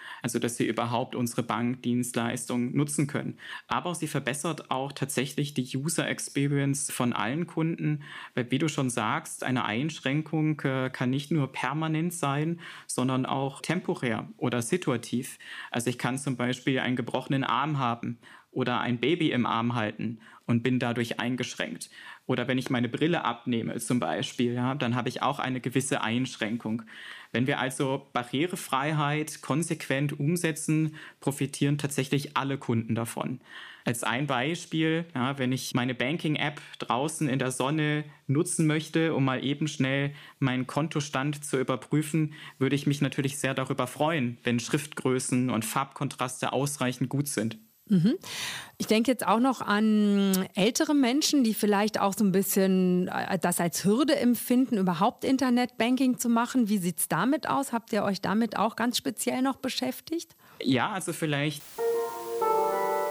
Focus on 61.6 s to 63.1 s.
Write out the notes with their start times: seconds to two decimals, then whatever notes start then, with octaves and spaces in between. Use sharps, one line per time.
61.78 A#3 A#4
61.94 F4
62.09 A#3
62.26 A#3
62.41 G3 A4
62.57 G3
62.72 G3 B4
62.88 G3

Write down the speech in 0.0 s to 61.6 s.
Also dass sie überhaupt unsere Bankdienstleistung nutzen können. Aber sie verbessert auch tatsächlich die User Experience von allen Kunden, weil wie du schon sagst, eine Einschränkung äh, kann nicht nur permanent sein, sondern auch temporär oder situativ. Also ich kann zum Beispiel einen gebrochenen Arm haben oder ein Baby im Arm halten und bin dadurch eingeschränkt. Oder wenn ich meine Brille abnehme zum Beispiel, ja, dann habe ich auch eine gewisse Einschränkung. Wenn wir also Barrierefreiheit konsequent umsetzen, profitieren tatsächlich alle Kunden davon. Als ein Beispiel, ja, wenn ich meine Banking-App draußen in der Sonne nutzen möchte, um mal eben schnell meinen Kontostand zu überprüfen, würde ich mich natürlich sehr darüber freuen, wenn Schriftgrößen und Farbkontraste ausreichend gut sind. Mhm. Ich denke jetzt auch noch an ältere Menschen, die vielleicht auch so ein bisschen äh, das als Hürde empfinden, überhaupt Internetbanking zu machen. Wie sieht es damit aus? Habt ihr euch damit auch ganz speziell noch beschäftigt? Ja, also vielleicht